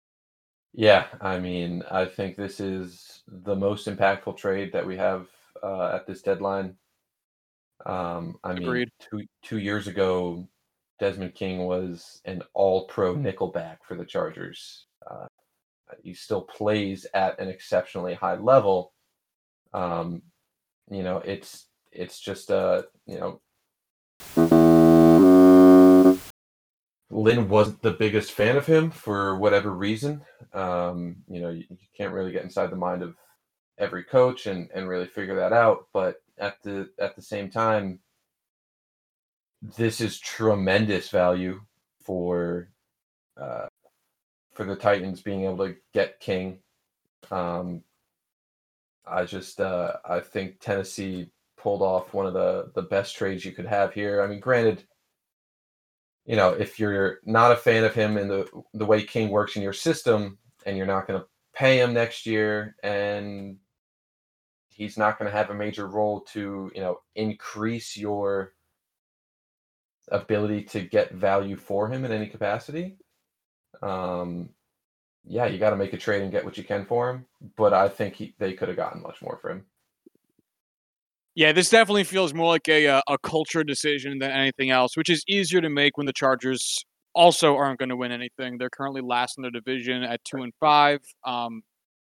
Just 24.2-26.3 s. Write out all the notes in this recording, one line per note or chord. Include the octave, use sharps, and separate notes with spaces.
E2
E2
G2
F#2
F#2